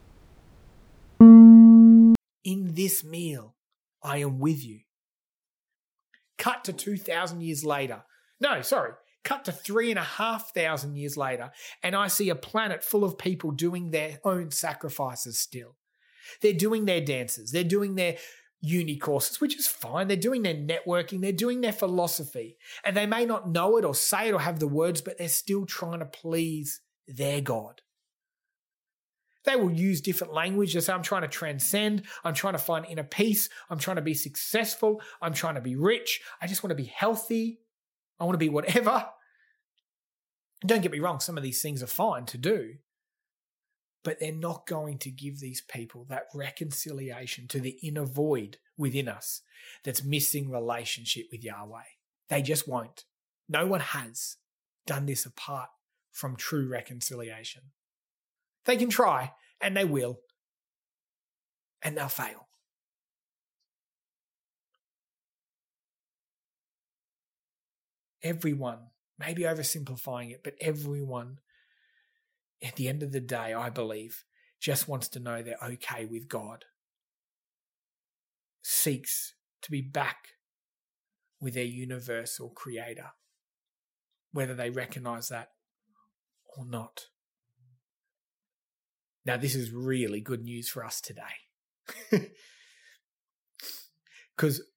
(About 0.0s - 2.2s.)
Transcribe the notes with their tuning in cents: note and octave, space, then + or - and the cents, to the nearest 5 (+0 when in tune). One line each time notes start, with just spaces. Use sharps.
A#3 -45